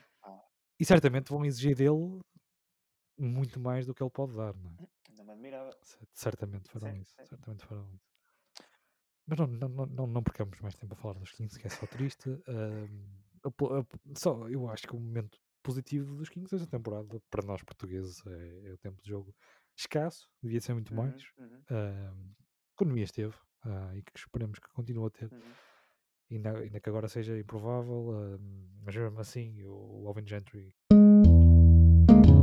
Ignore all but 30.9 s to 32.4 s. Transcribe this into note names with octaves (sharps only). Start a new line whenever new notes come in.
G#3
E2
D2 G#3 A#3
E2 G#2 C#3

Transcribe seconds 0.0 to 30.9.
ah. E certamente vão exigir dele muito mais do que ele pode dar, não é? Ainda me admirava. Certamente farão sim, isso. Sim. Certamente farão isso. Mas não, não, não, não percamos mais tempo a falar dos 15, que é só triste. Uh, só, eu acho que o momento positivo dos Kings esta temporada, para nós portugueses, é, é, o tempo de jogo escasso, devia ser muito uhum, mais. Uhum. Uh, economia esteve, uh, e que esperemos que continue a ter. Uhum. Ainda, ainda que agora seja improvável, mas mesmo assim o Alvin Gentry